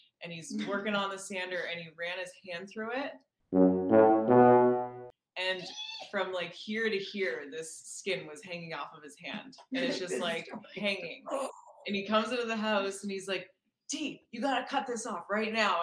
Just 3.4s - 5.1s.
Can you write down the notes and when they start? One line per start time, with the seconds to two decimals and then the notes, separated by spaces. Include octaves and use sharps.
3.53 F#2
3.90 A2
4.28 B2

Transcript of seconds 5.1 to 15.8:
and from like here to here, this skin was hanging off of his hand, and it's just like hanging. And he comes into the house, and he's like. T, you gotta cut this off right now.